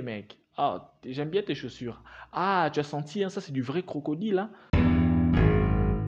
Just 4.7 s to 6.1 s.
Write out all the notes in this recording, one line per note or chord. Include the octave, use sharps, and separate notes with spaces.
E2 G2 E3
G#1 F#2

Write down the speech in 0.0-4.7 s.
mec, ah, j'aime bien tes chaussures. Ah, tu as senti, hein, ça c'est du vrai crocodile. Hein?